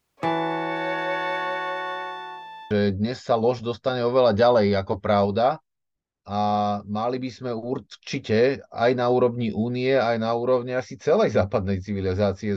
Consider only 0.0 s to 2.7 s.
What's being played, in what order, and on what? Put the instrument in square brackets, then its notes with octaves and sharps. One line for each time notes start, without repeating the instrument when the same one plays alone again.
[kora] E3 [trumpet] F#4 [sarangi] C#5 [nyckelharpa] A5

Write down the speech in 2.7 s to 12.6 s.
že dnes sa lož dostane oveľa ďalej ako pravda a mali by sme určite aj na úrovni únie, aj na úrovni asi celej západnej civilizácie